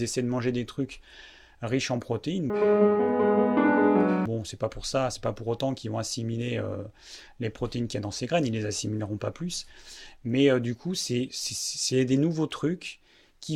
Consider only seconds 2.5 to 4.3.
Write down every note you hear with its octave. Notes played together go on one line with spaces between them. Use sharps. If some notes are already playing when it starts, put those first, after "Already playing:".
Already playing: G#3
G#3
G#3
B3
G#3
B3
D4
G#3
F#3